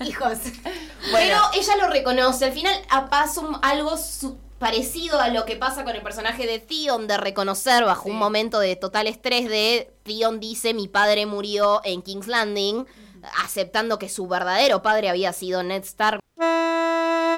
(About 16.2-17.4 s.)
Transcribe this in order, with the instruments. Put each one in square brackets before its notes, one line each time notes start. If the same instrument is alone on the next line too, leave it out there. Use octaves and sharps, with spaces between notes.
[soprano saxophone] E4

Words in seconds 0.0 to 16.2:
hijos. Pero ella lo reconoce. Al final pasa algo su- parecido a lo que pasa con el personaje de Theon, de reconocer bajo Sí. un momento de total estrés de Theon dice mi padre murió en King's Landing, aceptando que su verdadero padre había sido Ned Stark,